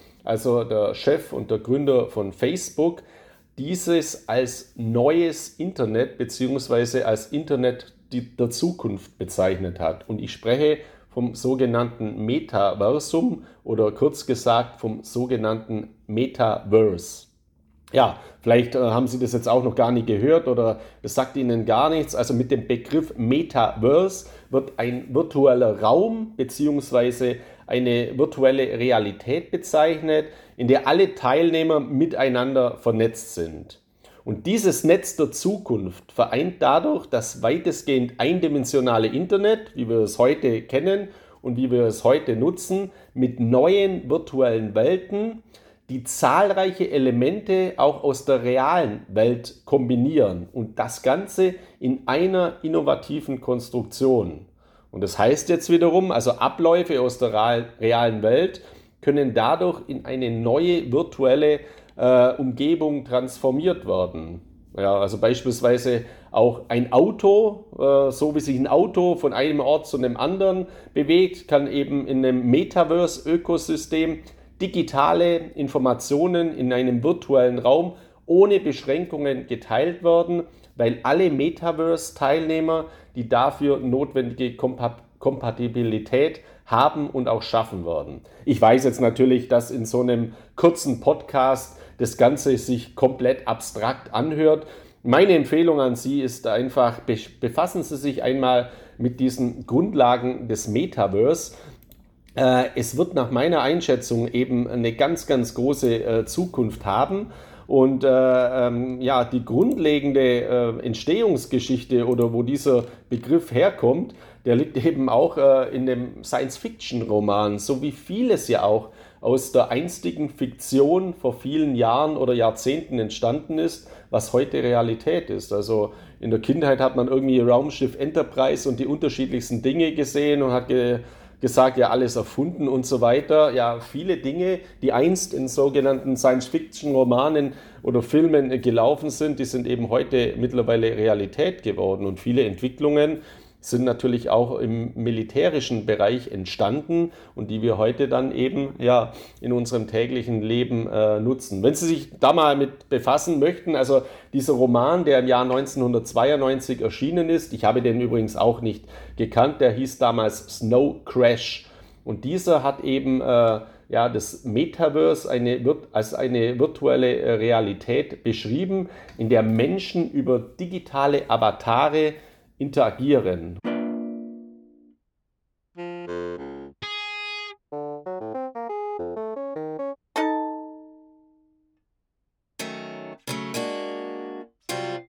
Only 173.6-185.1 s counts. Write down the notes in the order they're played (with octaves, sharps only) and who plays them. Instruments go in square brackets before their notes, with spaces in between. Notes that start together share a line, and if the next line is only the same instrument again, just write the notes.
[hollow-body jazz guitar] A#3 D4 F4 B4 D5 E5
[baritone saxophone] F3
F2
C#2
[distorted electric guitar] G#4
[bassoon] D3
F#3
A2
C4
A#3
G#4
F2
A3
C#4
D#3
C#4
[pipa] D#4 A4 A5
[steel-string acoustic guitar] D#3 F#3 A3 C#4
C#3 F#3 A3
G#3 A#3 D4 F#4
C3 F#3 G3 C4 F4 F#4